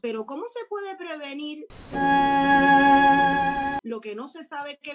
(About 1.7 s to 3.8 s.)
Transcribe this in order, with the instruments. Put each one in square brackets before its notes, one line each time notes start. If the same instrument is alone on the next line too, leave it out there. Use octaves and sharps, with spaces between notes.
[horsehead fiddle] C#4 G#5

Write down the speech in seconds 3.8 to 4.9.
lo que no se sabe que